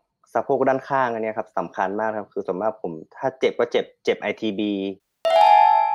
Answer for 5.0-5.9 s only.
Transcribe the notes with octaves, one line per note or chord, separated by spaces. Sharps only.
E5
F#5
G#5
A5
G#5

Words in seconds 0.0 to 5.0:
สะโพกด้านข้างอันเนี้ยครับสำคัญมากครับ คือส่วนมากผมถ้าเจ็บก็เจ็บเจ็บ ITB